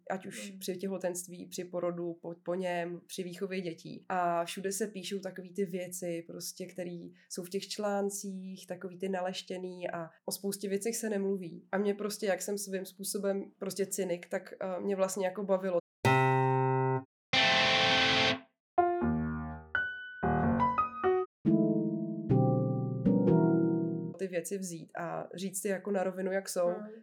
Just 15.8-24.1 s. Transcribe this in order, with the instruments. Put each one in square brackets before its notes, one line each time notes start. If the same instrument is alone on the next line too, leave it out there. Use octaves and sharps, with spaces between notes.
[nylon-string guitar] C3
[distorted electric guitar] A3 C4
[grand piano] F4
D#2
F#6
D#1
F#1
B5
D#6
F#4
[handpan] D#3 F3 G#3 A3 D#4 E4
B2 D3 F#3 C4 G4
F3 G3 B3 C#4 D4 A#4
E3 E4 F#4 A#4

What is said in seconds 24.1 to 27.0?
ty věci vzít a říct si jako na rovinu, jak jsou, Hmm.